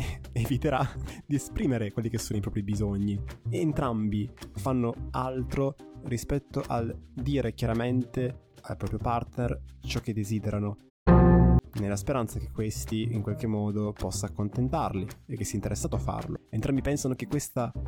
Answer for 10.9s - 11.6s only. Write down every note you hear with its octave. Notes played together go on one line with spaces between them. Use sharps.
C2 B2 F3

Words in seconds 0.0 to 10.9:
eviterà di esprimere quelli che sono i propri bisogni. entrambi fanno altro rispetto al dire chiaramente al proprio partner ciò che desiderano,